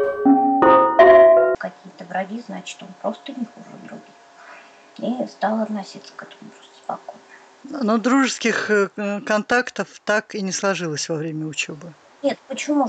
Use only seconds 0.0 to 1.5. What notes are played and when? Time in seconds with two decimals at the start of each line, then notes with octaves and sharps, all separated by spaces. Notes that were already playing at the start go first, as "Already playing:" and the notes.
Already playing: G#4 C#5
0.25 C#4
0.62 E4 A4 C5
0.99 F#4 E5
1.37 B4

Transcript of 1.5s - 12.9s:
какие-то враги, значит, он просто не хуже других. И стала относиться к этому просто спокойно. Но дружеских э, контактов так и не сложилось во время учебы. Нет, почему